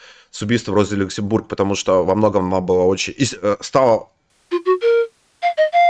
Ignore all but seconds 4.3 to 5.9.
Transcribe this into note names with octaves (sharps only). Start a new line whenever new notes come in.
F4
F#4
A#4
F5
D#5
F5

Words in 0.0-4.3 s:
с убийством Розы Люксембург, потому что во многом она была очень... Э, стала